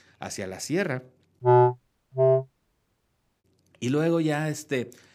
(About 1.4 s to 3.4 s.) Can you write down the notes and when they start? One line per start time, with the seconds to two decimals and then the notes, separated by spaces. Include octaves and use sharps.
1.44 B2
2.14 C3